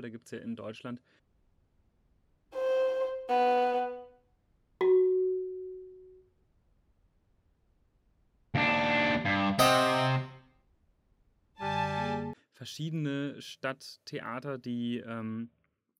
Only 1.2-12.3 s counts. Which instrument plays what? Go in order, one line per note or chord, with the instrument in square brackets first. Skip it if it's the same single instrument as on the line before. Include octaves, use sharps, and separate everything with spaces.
[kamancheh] C5
B3
[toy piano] F#4
[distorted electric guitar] D#2 D4
G2
[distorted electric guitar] C3 [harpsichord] C4 D#5 F#5
[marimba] F#2 D3 [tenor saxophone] G3 [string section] G#5 A5
[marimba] A#3 G4 G#4